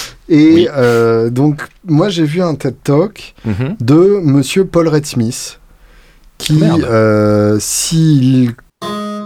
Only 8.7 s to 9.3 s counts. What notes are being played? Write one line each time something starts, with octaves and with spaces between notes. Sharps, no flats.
G#3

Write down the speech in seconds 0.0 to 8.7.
Et Oui. euh, donc, moi, j'ai vu un TED Talk Mhm. de monsieur Paul Red Smith, qui, Merde. euh, s'il